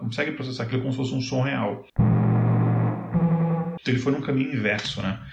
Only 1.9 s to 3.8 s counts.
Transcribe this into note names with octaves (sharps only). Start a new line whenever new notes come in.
A#2 E3 F3 G#3
E3 F3